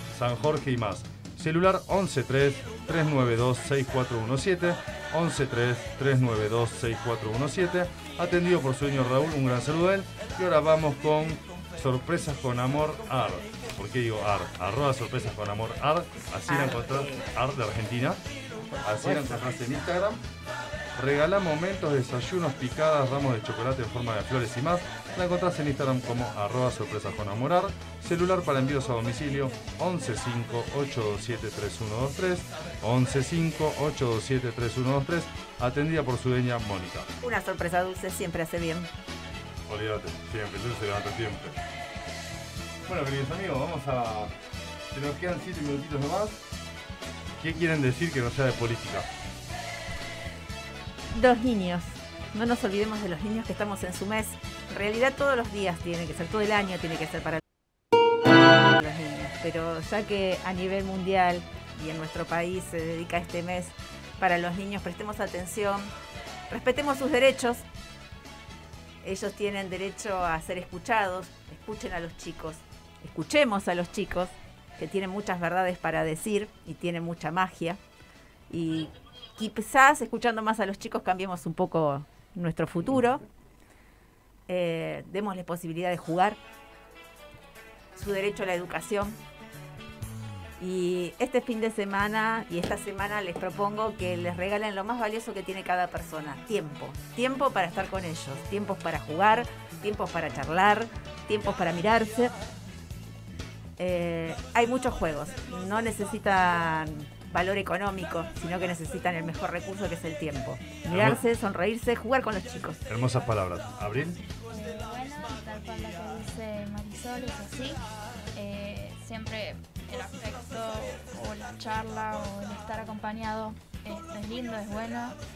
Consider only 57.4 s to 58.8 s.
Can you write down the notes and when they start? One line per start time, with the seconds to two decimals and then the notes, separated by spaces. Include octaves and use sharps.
57.92 A#4
58.25 C3 D#3 G#3 E4 G4 F#6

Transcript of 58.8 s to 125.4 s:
los niños. Pero ya que a nivel mundial y en nuestro país se dedica este mes para los niños, prestemos atención, respetemos sus derechos. Ellos tienen derecho a ser escuchados. Escuchen a los chicos. Escuchemos a los chicos que tienen muchas verdades para decir y tienen mucha magia. Y quizás escuchando más a los chicos cambiemos un poco nuestro futuro. Eh, démosles posibilidad de jugar, su derecho a la educación. Y este fin de semana y esta semana les propongo que les regalen lo más valioso que tiene cada persona, tiempo. Tiempo para estar con ellos, tiempos para jugar, tiempos para charlar, tiempos para mirarse. Eh, hay muchos juegos, no necesitan valor económico, sino que necesitan el mejor recurso que es el tiempo. Mirarse, sonreírse, jugar con los chicos. Hermosas palabras. ¿Abril? Eh, bueno, tal cual lo que dice Marisol es así. Eh, siempre el afecto o la charla o el estar acompañado es, es lindo, es bueno